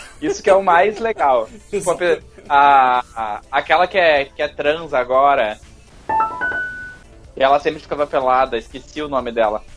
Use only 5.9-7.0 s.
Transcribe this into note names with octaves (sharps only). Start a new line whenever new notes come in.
A5
E6
B5
F#6
F#6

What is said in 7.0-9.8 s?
e ela sempre ficava pelada, esqueci o nome dela.